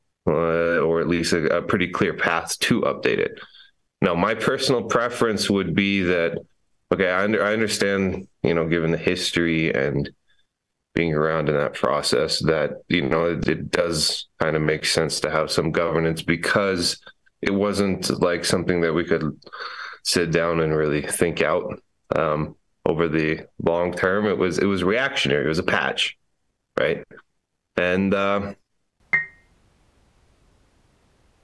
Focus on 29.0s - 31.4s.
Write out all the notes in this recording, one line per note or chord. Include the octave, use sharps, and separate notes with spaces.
A#6 C7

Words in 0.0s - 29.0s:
uh, or at least a, a pretty clear path to update it. Now, my personal preference would be that, okay, I, under, I understand, you know, given the history and being around in that process, that, you know, it, it does kind of make sense to have some governance because it wasn't like something that we could sit down and really think out um, over the long term. It was it was reactionary. It was a patch, right? And uh,